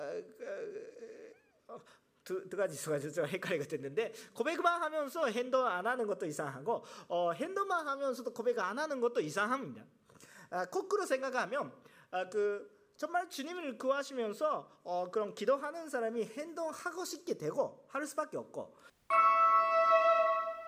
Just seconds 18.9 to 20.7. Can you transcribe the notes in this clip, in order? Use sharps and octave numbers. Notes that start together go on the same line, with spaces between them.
E5 C#6 E6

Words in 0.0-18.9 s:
그, 어, 두, 두 가지 있어가지고 좀 헷갈리게 됐는데 고백만 하면서 행동 안 하는 것도 이상하고 어, 행동만 하면서도 고백 안 하는 것도 이상합니다. 아, 거꾸로 생각하면 아, 그 정말 주님을 구하시면서 어, 그런 기도하는 사람이 행동하고 싶게 되고 할 수밖에 없고